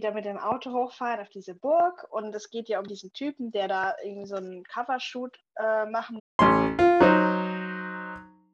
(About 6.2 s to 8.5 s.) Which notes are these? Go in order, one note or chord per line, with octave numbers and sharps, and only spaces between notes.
A1 C#4 C6
F4
F#3 D#4 C5